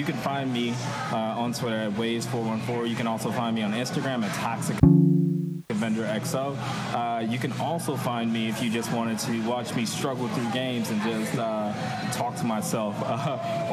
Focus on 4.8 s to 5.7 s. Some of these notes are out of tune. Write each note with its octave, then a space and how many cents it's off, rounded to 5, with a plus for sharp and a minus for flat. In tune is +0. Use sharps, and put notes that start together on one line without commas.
D3 +40 F3 +0 C#4 +0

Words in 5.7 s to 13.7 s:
Avenger XO. Uh, you can also find me if you just wanted to watch me struggle through games and just uh, talk to myself uh,